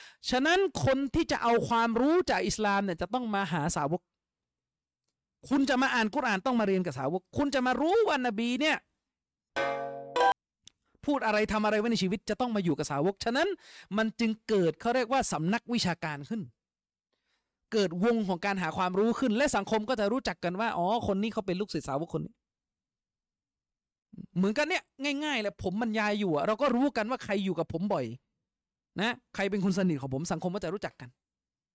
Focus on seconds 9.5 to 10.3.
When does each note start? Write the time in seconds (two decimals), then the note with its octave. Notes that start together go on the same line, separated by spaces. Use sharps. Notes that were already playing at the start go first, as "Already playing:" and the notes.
9.56 C#3 A#3
10.16 B4 G5